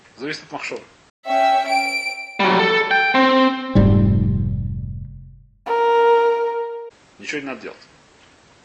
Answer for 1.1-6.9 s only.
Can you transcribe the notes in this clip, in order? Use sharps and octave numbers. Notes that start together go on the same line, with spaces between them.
C#4 E5 G5
D7
F#3 G3
A4
G5
C4
F1 G#2 G3
A#4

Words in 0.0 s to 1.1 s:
Зависит от махшора.